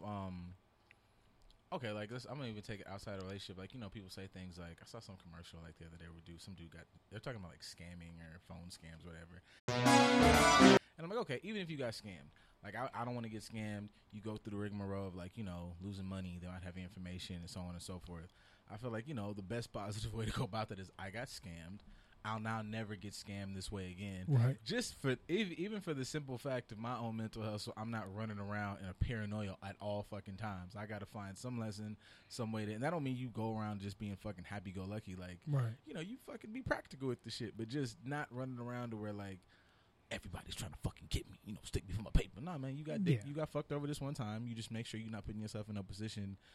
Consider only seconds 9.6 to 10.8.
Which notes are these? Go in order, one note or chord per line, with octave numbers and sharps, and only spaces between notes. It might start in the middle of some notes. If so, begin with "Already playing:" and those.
B2
B3 C#4 C#5 F5 G#5 B5
B3
A1 D#2 D3 A3 F5 C7
E5 F#5 B5 D6
C3 G3 C4 D#4 F4 F#4